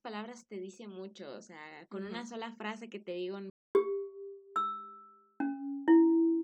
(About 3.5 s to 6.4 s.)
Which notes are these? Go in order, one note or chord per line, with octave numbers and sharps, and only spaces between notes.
G4
E6
C#4
E4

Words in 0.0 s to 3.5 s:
palabras te dice mucho, o sea, con una sola frase que te diga un